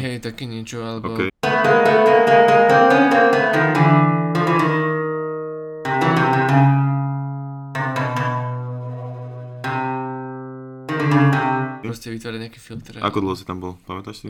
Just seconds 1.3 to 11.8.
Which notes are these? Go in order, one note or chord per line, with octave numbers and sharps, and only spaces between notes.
A3 B3
G#3 A#3
A3 B3
G#3 A#3
G#3 A#3
G#3 A#3
A#3 C4
B3 C#4
A#3 C4
A3 B3
D#3 F3
D3 E3
F3
E3
D#3
C3
E3 F#3
C3
C3
C#3
C3
B2
B2
C3
D#3
D3
C#3
C3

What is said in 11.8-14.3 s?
proste vytvárať nejaké filtre. Ako dlho si tam bol? Pamätáš si?